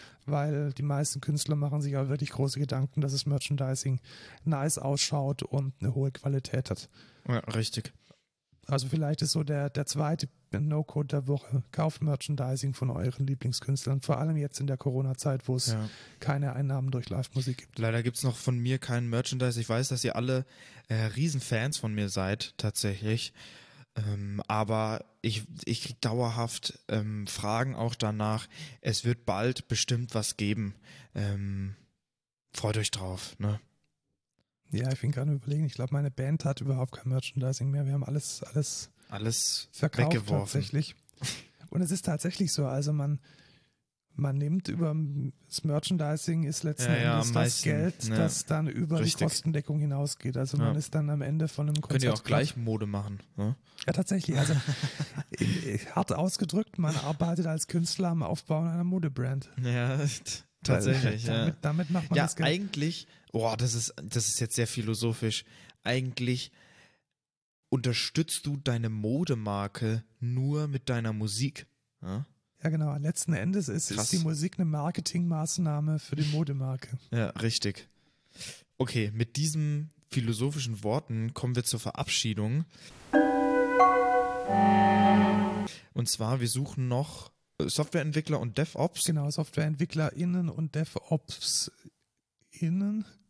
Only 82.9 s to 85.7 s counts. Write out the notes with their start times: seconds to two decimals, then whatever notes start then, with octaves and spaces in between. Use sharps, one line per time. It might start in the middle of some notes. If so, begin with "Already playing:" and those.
83.13 C#4 D#4 B4 D5
83.79 F#5 C#6
84.46 G#2 F#3 G#3 D5 G5
85.17 A5